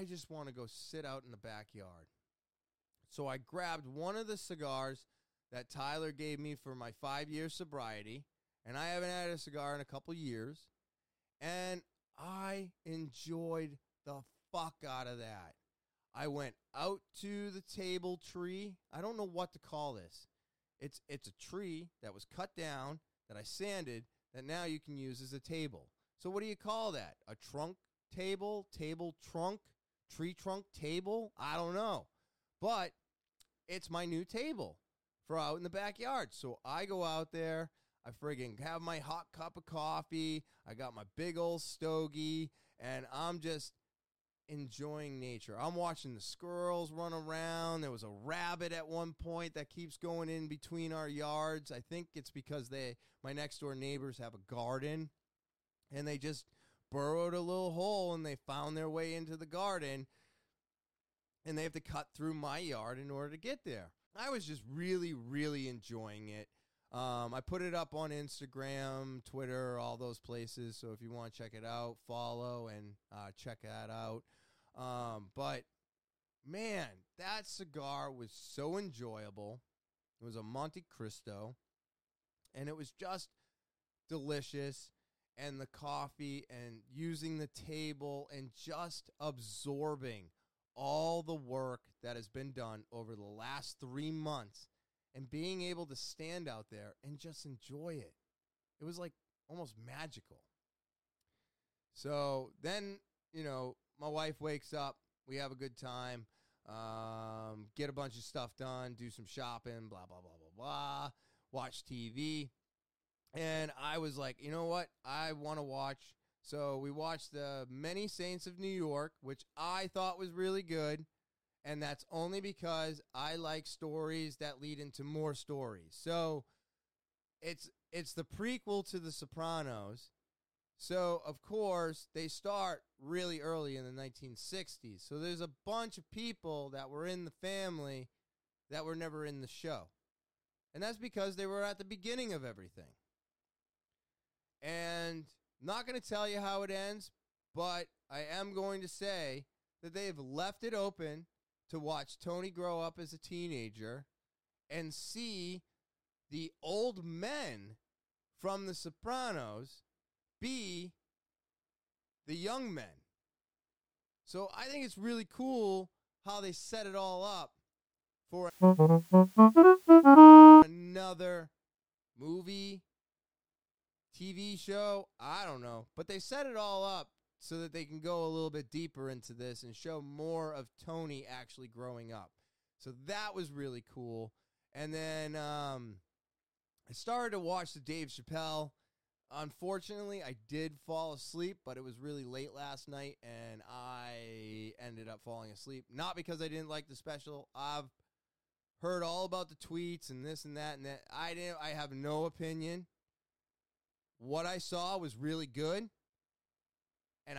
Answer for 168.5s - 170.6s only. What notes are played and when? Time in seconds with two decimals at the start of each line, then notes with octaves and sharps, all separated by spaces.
168.62 F#3
168.79 D#3
168.88 E3
169.13 F#3
169.38 A3
169.57 E4
169.64 F#4
169.89 E4
170.05 C#4
170.16 D#4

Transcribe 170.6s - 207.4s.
another movie, TV show. I don't know. But they set it all up so that they can go a little bit deeper into this and show more of Tony actually growing up. So that was really cool. And then um, I started to watch the Dave Chappelle. Unfortunately, I did fall asleep, but it was really late last night and I ended up falling asleep. Not because I didn't like the special. I've heard all about the tweets and this and that and that. I didn't I have no opinion. What I saw was really good and